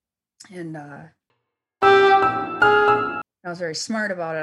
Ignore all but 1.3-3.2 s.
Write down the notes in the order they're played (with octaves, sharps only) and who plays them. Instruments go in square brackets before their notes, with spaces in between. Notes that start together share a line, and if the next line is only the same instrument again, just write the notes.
[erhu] G4 [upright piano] E6
[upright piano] E6
[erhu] G#4 [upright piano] F6
[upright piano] E6